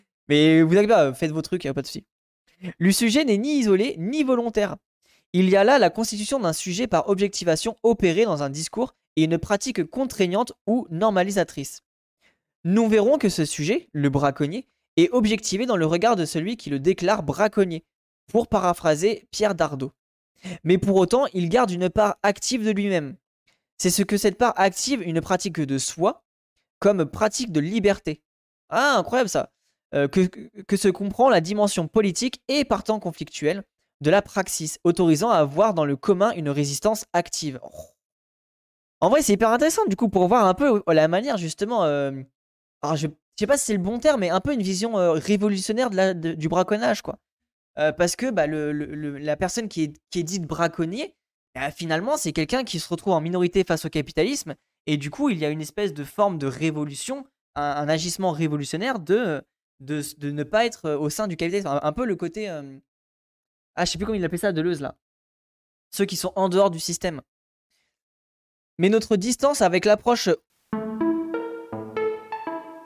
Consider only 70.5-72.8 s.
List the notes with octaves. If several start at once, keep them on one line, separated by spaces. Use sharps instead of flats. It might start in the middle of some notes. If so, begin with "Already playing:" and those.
A3
E4
A#4
A2
A4
A5
E4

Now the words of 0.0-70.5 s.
Mais vous inquiétez pas, faites vos trucs, y'a pas de soucis. Le sujet n'est ni isolé, ni volontaire. Il y a là la constitution d'un sujet par objectivation opérée dans un discours et une pratique contraignante ou normalisatrice. Nous verrons que ce sujet, le braconnier, est objectivé dans le regard de celui qui le déclare braconnier, pour paraphraser Pierre Dardot. Mais pour autant, il garde une part active de lui-même, c'est ce que cette part active une pratique de soi comme pratique de liberté. Ah, incroyable ça euh, que, se comprend la dimension politique et partant conflictuelle de la praxis, autorisant à avoir dans le commun une résistance active. Oh. En vrai, c'est hyper intéressant du coup pour voir un peu euh, la manière justement. Euh, alors, je, sais pas si c'est le bon terme, mais un peu une vision révolutionnaire de la, du braconnage quoi. parce que bah, le, la personne qui est, qui est dite braconnier, bah, finalement, c'est quelqu'un qui se retrouve en minorité face au capitalisme, et du coup, il y a une espèce de forme de révolution, un, agissement révolutionnaire de, de, ne pas être euh, au sein du capitalisme. Un, peu le côté. Ah, je sais plus comment il appelait ça, Deleuze, là. Ceux qui sont en dehors du système. Mais notre distance avec l'approche